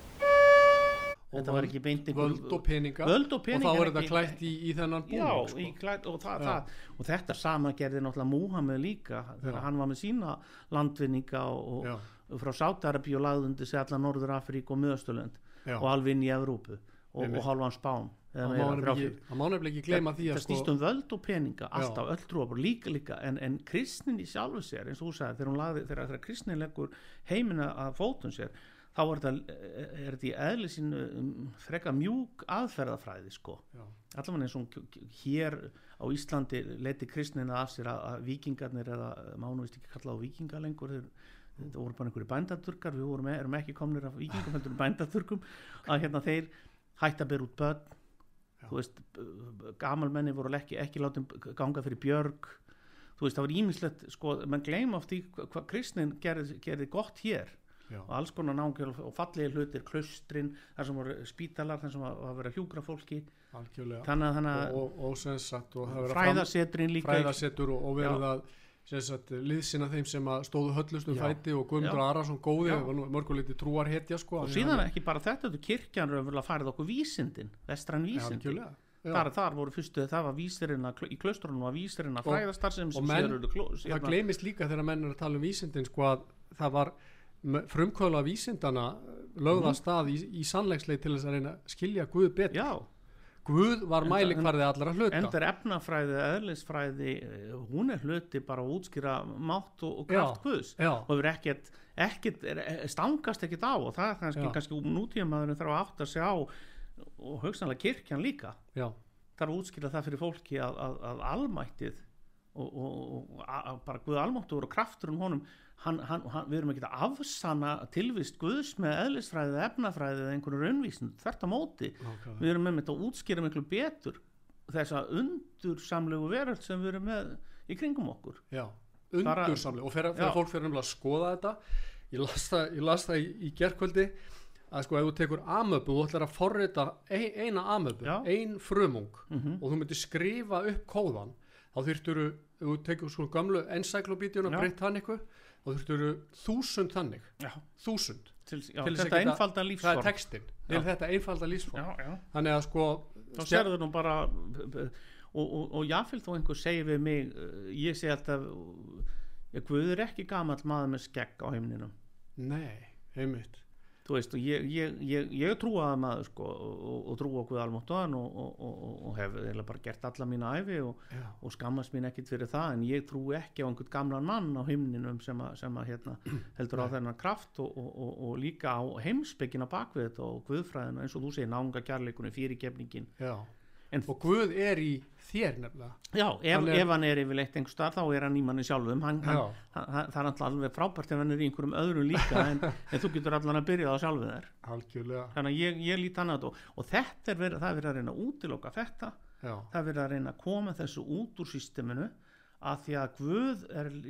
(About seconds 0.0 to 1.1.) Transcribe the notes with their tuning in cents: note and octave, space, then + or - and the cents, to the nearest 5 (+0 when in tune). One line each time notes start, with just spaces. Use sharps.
D5 -45